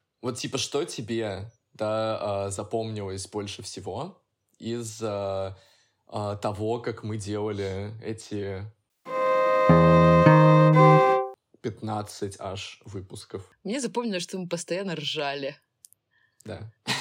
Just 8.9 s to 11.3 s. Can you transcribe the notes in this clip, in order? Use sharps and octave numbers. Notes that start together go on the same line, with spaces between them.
C5 D#5
E2
D#3
G4 C5